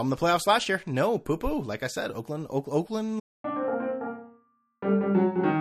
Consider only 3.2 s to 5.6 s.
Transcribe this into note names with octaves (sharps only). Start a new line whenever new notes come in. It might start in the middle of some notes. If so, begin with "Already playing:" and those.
D4
C4
A#3
C4
A#3
G3
A3
G3
F#3
F#3
D#3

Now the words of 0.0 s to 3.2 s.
him in the playoffs last year. No, poo poo. Like I said, Oakland, Oak, Oakland